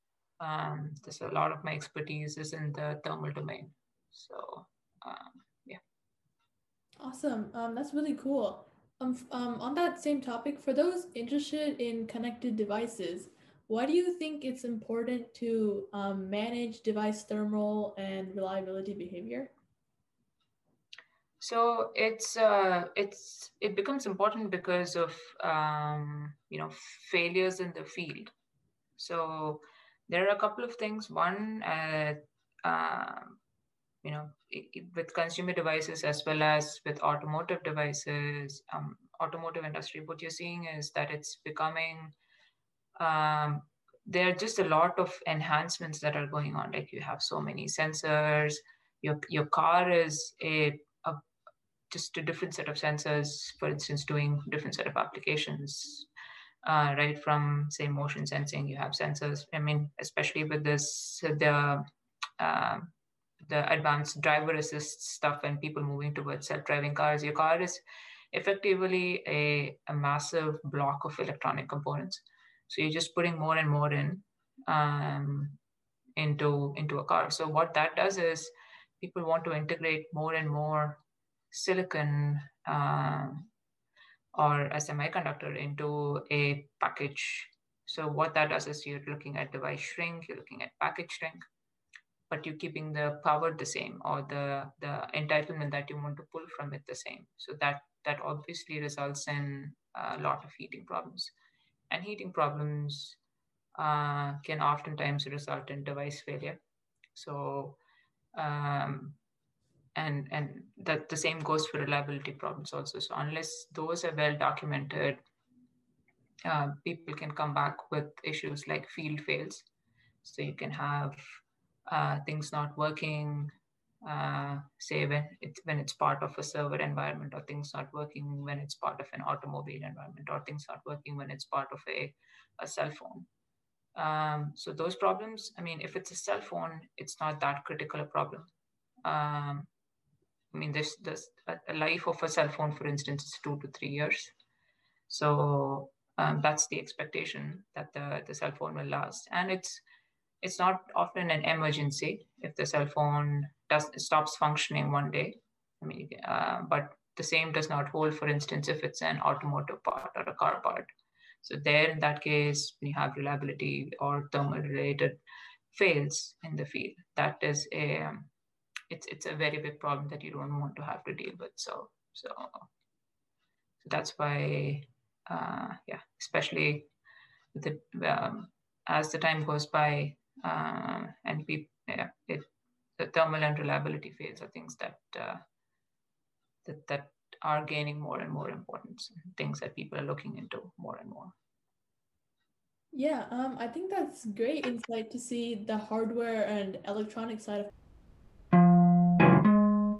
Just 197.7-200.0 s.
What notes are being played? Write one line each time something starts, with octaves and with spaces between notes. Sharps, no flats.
F3
C#2 F#2 E3 F3 G#5
G#3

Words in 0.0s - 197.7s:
Um, there's a lot of my expertise is in the thermal domain. So um. Awesome. Um, that's really cool. Um, um, on that same topic, for those interested in connected devices, why do you think it's important to um, manage device thermal and reliability behavior? So it's uh, it's it becomes important because of um, you know failures in the field. So there are a couple of things. One, uh, uh, you know, with consumer devices as well as with automotive devices, um, automotive industry, what you're seeing is that it's becoming um, there are just a lot of enhancements that are going on. Like you have so many sensors. Your your car is a, a just a different set of sensors. For instance, doing different set of applications. Uh, right from say motion sensing, you have sensors. I mean, especially with this the uh, the advanced driver assist stuff and people moving towards self-driving cars. Your car is effectively a, a massive block of electronic components so you're just putting more and more in um, into into a car. So what that does is people want to integrate more and more silicon uh, or a semiconductor into a package. So what that does is you're looking at device shrink, you're looking at package shrink, but you're keeping the power the same or the the entitlement that you want to pull from it the same. So that that obviously results in a lot of heating problems and heating problems uh, can oftentimes result in device failure. So, um, and and that the same goes for reliability problems also. So unless those are well documented, uh, people can come back with issues like field fails. So you can have uh, things not working, uh, say when it's when it's part of a server environment or things not working when it's part of an automobile environment or things not working when it's part of a, a cell phone. Um, so those problems i mean if it's a cell phone it's not that critical a problem. Um, i mean there's, there's a life of a cell phone for instance is two to three years. So um, that's the expectation that the, the cell phone will last. And it's it's not often an emergency if the cell phone does stops functioning one day. I mean, uh, but the same does not hold, for instance, if it's an automotive part or a car part. So there, in that case, you have reliability or thermal related fails in the field, that is a it's it's a very big problem that you don't want to have to deal with. So so so that's why uh, yeah, especially the um, as the time goes by uh, and we yeah, it the thermal and reliability fails are things that uh, that that are gaining more and more importance. Things that people are looking into more and more. Yeah, um, I think that's great insight to see the hardware and electronic side of